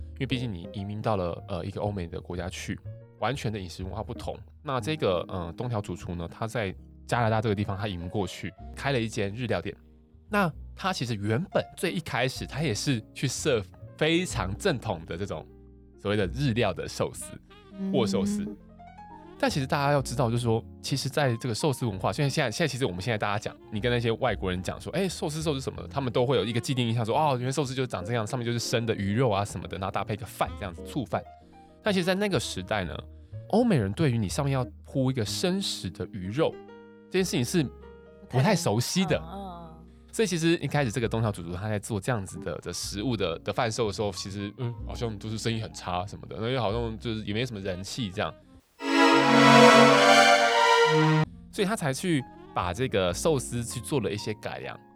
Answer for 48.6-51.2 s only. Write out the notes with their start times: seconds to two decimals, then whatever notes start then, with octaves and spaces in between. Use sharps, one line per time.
48.78 C#4 E4 G#4 A#4 B5 E7
49.12 C#3 A#3 B4 E5 C#6
49.78 D5 F5 G5 F#6 G6 C#7
50.34 A#4 B5
50.83 D#3